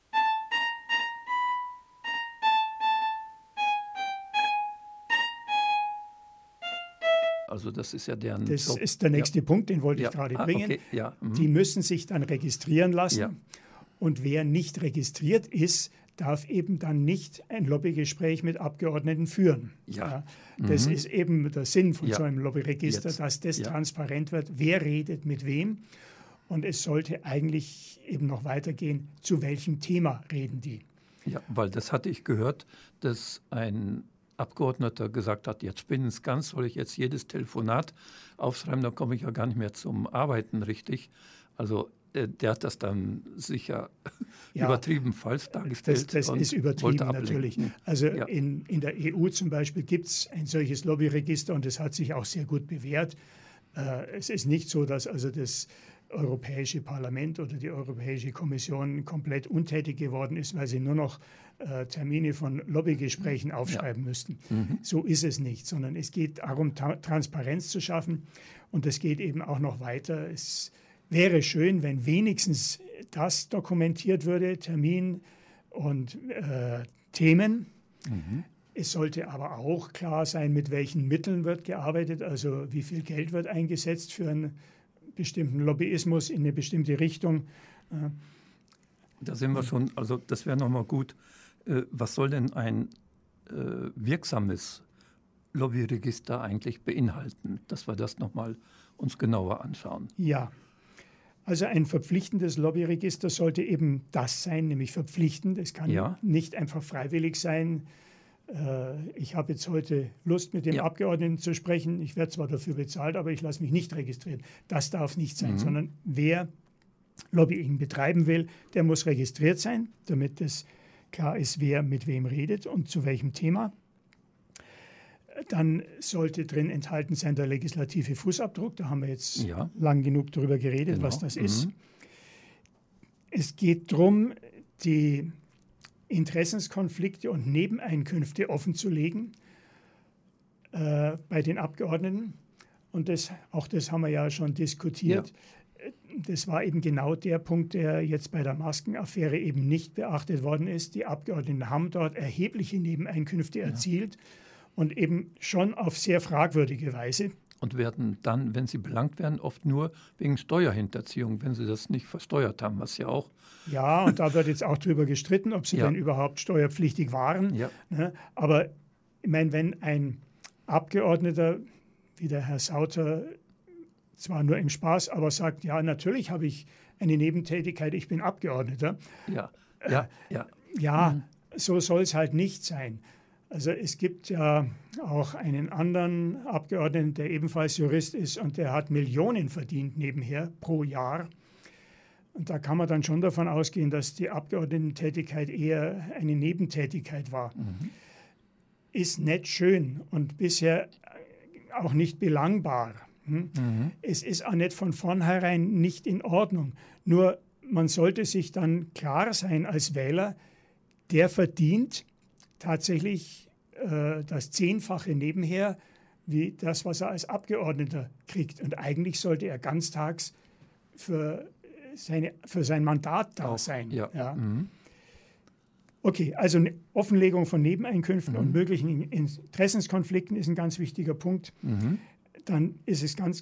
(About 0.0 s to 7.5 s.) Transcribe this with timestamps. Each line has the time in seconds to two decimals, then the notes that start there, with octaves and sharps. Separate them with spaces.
0.14 A5
0.51 A#5
0.89 A#5
1.27 B5
2.05 A#5
2.42 A5
2.81 A5
3.57 G#5
3.95 G5
4.34 G#5
5.10 A#5
5.48 G#5
6.62 F5
7.01 E5